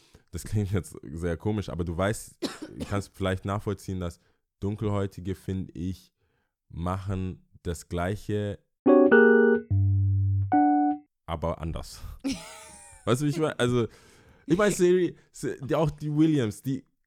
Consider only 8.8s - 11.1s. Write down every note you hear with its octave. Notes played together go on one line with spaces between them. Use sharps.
C4 D4 F#4 G4 C#5
A#3 G4 G#4 A#4 F#6
G2
D4 F#5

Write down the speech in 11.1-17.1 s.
aber anders. weißt du, wie ich meine? Also, ich meine, Siri, auch die Williams, die